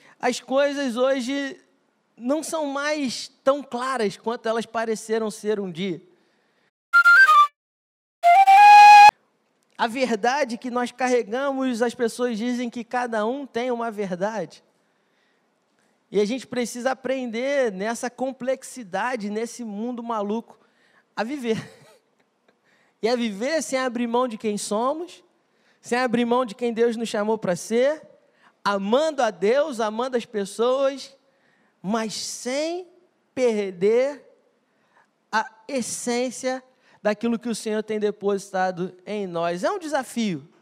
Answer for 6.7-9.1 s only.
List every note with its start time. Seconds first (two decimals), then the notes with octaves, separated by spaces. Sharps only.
6.94 F6
7.05 F6
7.16 G6
7.28 D#6
7.35 D6
8.24 F5
8.35 G5
8.46 G5
8.57 G#5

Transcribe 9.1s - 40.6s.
A verdade que nós carregamos, as pessoas dizem que cada um tem uma verdade. E a gente precisa aprender nessa complexidade, nesse mundo maluco, a viver. E a viver sem abrir mão de quem somos, sem abrir mão de quem Deus nos chamou para ser, amando a Deus, amando as pessoas, mas sem perder a essência daquilo que o Senhor tem depositado em nós. É um desafio.